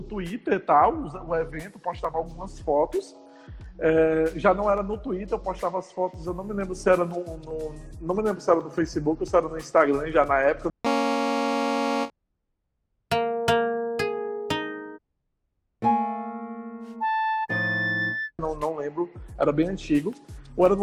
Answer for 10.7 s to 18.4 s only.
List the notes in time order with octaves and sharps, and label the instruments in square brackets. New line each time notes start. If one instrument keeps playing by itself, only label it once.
[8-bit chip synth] A#3 C#4
[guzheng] A#3
A#3
G#4
D#4
[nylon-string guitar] A3 A#3 G#5
[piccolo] A5
[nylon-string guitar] A2 F3 D#4 [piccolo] A6